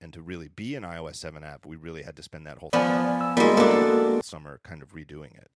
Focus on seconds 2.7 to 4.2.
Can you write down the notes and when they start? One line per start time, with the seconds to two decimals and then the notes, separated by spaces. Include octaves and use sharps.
2.73 F3 B3 D5 G#5
3.21 E6
3.37 G3 G#3 A#3 E4 F#4
3.57 G#3 A#3 D4 F#4 A4